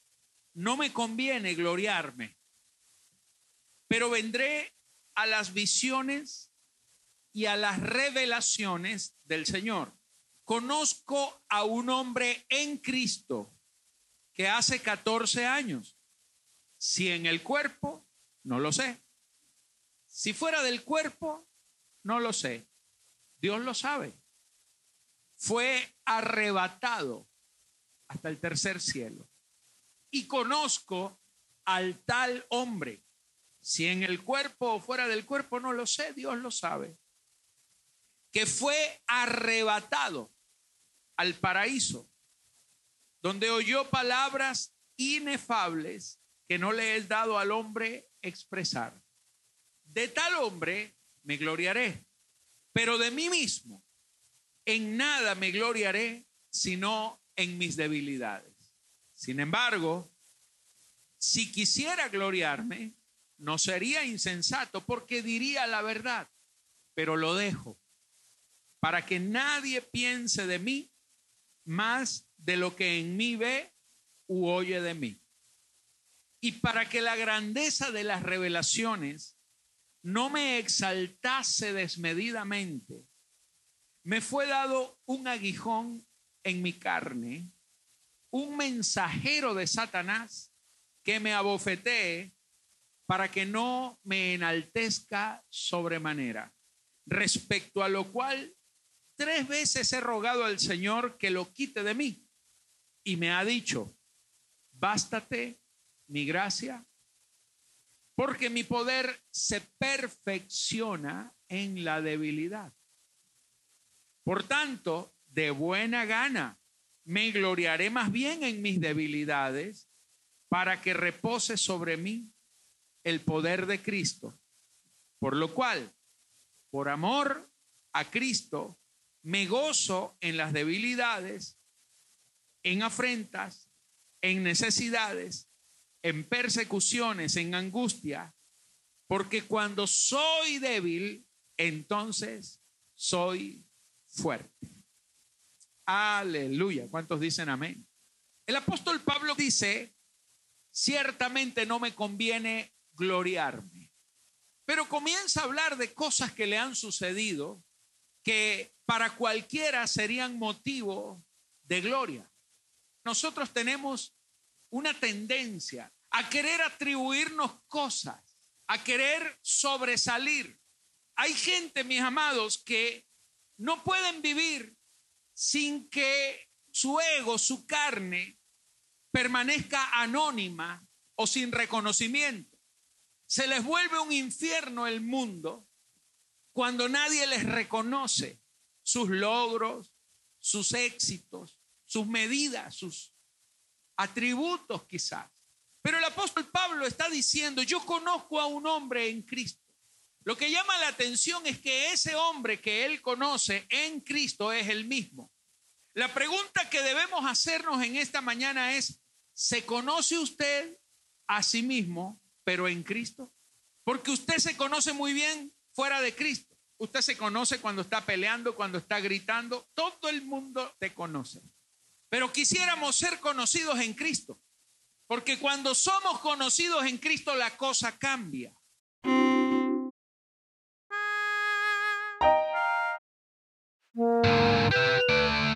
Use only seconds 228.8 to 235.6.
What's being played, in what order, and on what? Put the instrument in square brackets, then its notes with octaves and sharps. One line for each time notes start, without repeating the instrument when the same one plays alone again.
[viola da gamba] C4 [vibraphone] D4 E4 F#4
[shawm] G#4
[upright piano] D#5 G5 A#5
[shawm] F5
[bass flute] A#3
[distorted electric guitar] G#2 D3
[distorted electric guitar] G4 E5 [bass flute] B4
[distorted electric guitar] A3 D5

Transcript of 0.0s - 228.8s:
no me conviene gloriarme, pero vendré a las visiones y a las revelaciones del Señor. Conozco a un hombre en Cristo que hace 14 años. Si en el cuerpo, no lo sé. Si fuera del cuerpo, no lo sé. Dios lo sabe. Fue arrebatado hasta el tercer cielo. Y conozco al tal hombre. Si en el cuerpo o fuera del cuerpo, no lo sé, Dios lo sabe. Que fue arrebatado al paraíso, donde oyó palabras inefables que no le es dado al hombre expresar. De tal hombre me gloriaré, pero de mí mismo en nada me gloriaré sino en mis debilidades. Sin embargo, si quisiera gloriarme, no sería insensato porque diría la verdad, pero lo dejo para que nadie piense de mí más de lo que en mí ve u oye de mí. Y para que la grandeza de las revelaciones no me exaltase desmedidamente, me fue dado un aguijón en mi carne, un mensajero de Satanás que me abofetee para que no me enaltezca sobremanera, respecto a lo cual tres veces he rogado al Señor que lo quite de mí y me ha dicho, bástate mi gracia, porque mi poder se perfecciona en la debilidad. Por tanto, de buena gana me gloriaré más bien en mis debilidades para que repose sobre mí el poder de Cristo. Por lo cual, por amor a Cristo, me gozo en las debilidades, en afrentas, en necesidades, en persecuciones, en angustia, porque cuando soy débil, entonces soy fuerte. Aleluya. ¿Cuántos dicen amén? El apóstol Pablo dice, ciertamente no me conviene gloriarme, pero comienza a hablar de cosas que le han sucedido que para cualquiera serían motivo de gloria. Nosotros tenemos una tendencia a querer atribuirnos cosas, a querer sobresalir. Hay gente, mis amados, que no pueden vivir sin que su ego, su carne, permanezca anónima o sin reconocimiento. Se les vuelve un infierno el mundo cuando nadie les reconoce sus logros, sus éxitos, sus medidas, sus atributos quizás. Pero el apóstol Pablo está diciendo, yo conozco a un hombre en Cristo. Lo que llama la atención es que ese hombre que él conoce en Cristo es el mismo. La pregunta que debemos hacernos en esta mañana es, ¿se conoce usted a sí mismo, pero en Cristo? Porque usted se conoce muy bien fuera de Cristo. Usted se conoce cuando está peleando, cuando está gritando. Todo el mundo te conoce. Pero quisiéramos ser conocidos en Cristo. Porque cuando somos conocidos en Cristo la cosa cambia.